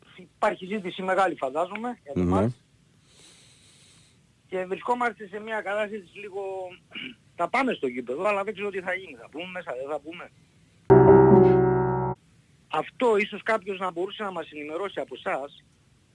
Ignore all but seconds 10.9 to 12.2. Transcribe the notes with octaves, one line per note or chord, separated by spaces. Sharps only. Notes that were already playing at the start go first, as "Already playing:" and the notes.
Already playing: C2 C3 F#3
C2
F#3